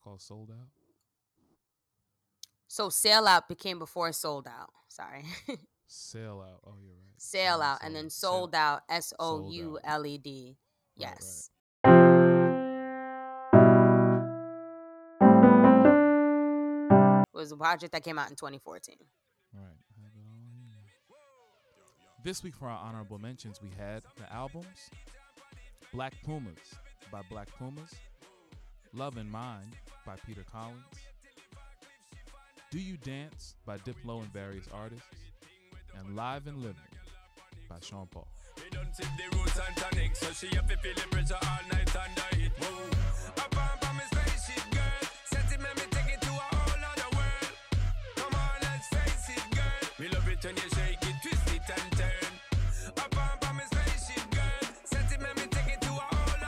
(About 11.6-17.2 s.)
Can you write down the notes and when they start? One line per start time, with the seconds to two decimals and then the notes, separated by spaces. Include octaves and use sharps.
11.84 C3 F3 C4
13.53 B2 G3 E4
15.21 A2 G3 C4
15.43 B3
15.64 C4
15.85 D4
16.90 C3 G3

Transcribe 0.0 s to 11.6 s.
called Souled Out. So Sail Out became before Souled Out. Sorry, Sail Out. Oh, you're right. Sail Out, and then Souled Out. S O U L E D. Right, Yes,